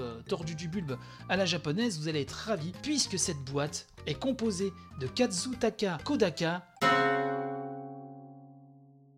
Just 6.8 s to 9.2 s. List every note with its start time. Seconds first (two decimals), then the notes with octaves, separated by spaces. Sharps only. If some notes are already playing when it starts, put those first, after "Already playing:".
6.81 C#3 C4 F#4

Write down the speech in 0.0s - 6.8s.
euh, tordus du bulbe à la japonaise, vous allez être ravi puisque cette boîte est composée de Kazutaka Kodaka,